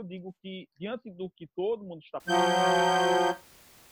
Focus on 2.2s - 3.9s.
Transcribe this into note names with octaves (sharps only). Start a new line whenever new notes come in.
F3 F#3 G6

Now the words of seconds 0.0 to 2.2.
eu digo que, diante do que todo mundo está